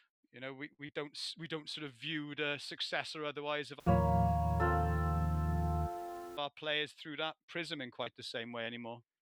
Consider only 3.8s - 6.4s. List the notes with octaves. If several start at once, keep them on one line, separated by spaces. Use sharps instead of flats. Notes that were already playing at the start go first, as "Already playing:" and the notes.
D#2 A2 F3 A#3 C#5 B5
C4 F4 A4